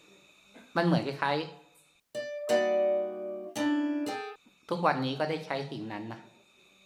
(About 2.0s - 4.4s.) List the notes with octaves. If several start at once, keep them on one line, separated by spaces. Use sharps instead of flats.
D5
G3 A#3 D#4 F#4 D5 F#5
C#4 D4 E4
G#4 A4 G5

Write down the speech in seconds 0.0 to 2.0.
มันเหมือนคล้ายๆ